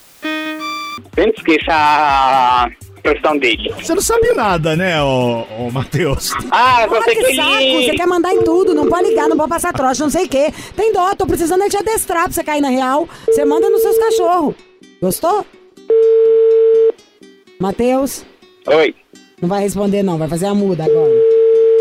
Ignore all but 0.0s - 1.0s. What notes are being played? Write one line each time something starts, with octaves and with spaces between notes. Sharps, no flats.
D#4
D6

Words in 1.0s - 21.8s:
Sempre esqueça a questão dele. Você não sabe nada, né, ô, ô Matheus? Ah, sei que que saco, ele. você quer mandar em tudo, não pode ligar, não pode passar troça, não sei o quê. Tem dó, tô precisando é te adestrar pra você cair na real. Você manda nos seus cachorros. Gostou? Matheus, Oi. não vai responder não, vai fazer a muda agora.